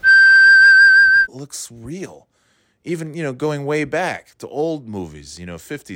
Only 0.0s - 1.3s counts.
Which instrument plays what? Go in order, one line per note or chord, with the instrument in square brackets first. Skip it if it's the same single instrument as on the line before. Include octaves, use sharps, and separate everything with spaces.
[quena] G6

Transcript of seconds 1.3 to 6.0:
looks real even you know going way back to old movies you know 50s